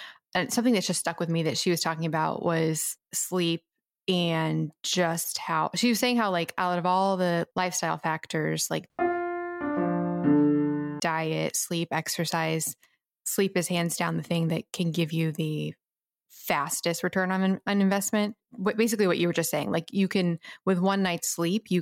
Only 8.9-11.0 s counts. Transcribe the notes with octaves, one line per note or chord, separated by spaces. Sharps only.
F4
D4
F3
D3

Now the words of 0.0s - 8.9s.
And something that just stuck with me that she was talking about was sleep and just how she was saying how, like, out of all the lifestyle factors like